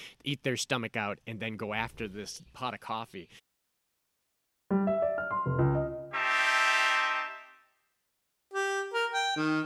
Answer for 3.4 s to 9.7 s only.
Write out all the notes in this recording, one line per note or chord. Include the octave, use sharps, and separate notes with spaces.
G3
E5
D5
F6
C6
F1
C#2
D#5
C4 D#4 G4 E5 A5
G4
A#4
G5
D#3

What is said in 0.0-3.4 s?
eat their stomach out, and then go after this pot of coffee.